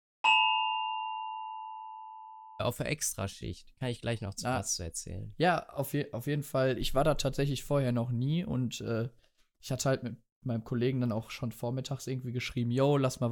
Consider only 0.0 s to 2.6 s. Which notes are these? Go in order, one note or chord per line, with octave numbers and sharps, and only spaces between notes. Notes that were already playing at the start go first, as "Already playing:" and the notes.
A5 B5 F7